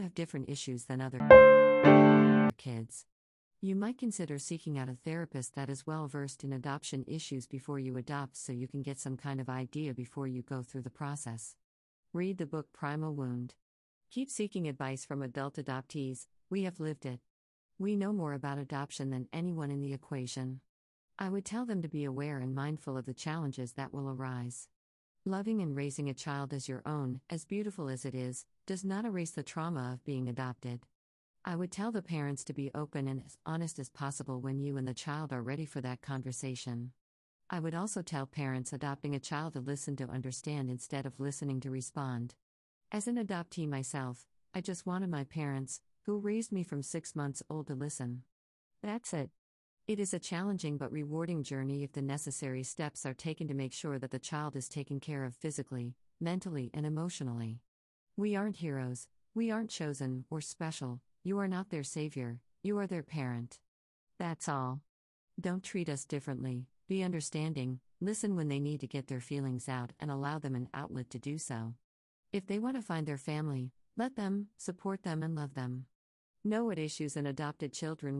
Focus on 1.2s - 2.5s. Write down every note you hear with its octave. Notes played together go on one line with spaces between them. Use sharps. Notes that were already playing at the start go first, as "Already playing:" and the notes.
Already playing: D3 A3 D4
C5
D3 A3 D4 G4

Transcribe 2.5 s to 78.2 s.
kids. You might consider seeking out a therapist that is well versed in adoption issues before you adopt so you can get some kind of idea before you go through the process. Read the book Primal Wound. Keep seeking advice from adult adoptees, we have lived it. We know more about adoption than anyone in the equation. I would tell them to be aware and mindful of the challenges that will arise. Loving and raising a child as your own, as beautiful as it is, does not erase the trauma of being adopted. I would tell the parents to be open and as honest as possible when you and the child are ready for that conversation. I would also tell parents adopting a child to listen to understand instead of listening to respond. As an adoptee myself, I just wanted my parents, who raised me from six months old to listen. That's it. It is a challenging but rewarding journey if the necessary steps are taken to make sure that the child is taken care of physically, mentally, and emotionally. We aren't heroes, we aren't chosen or special, you are not their savior, you are their parent. That's all. Don't treat us differently, be understanding, listen when they need to get their feelings out, and allow them an outlet to do so. If they want to find their family, let them, support them, and love them. Know what issues an adopted children